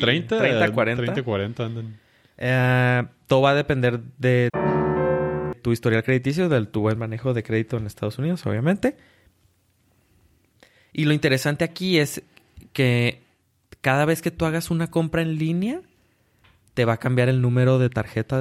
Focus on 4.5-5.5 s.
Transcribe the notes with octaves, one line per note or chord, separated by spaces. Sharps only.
D#2 D3 F#3 A3 D5
C5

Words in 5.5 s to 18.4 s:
tu historial crediticio, del tu buen manejo de crédito en Estados Unidos, obviamente. Y lo interesante aquí es que cada vez que tú hagas una compra en línea, te va a cambiar el número de tarjeta